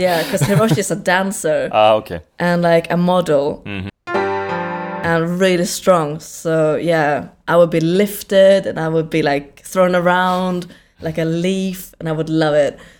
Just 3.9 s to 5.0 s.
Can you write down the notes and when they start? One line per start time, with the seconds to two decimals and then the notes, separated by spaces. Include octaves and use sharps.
4.07 F4
4.14 G2 G3 G4
4.49 F3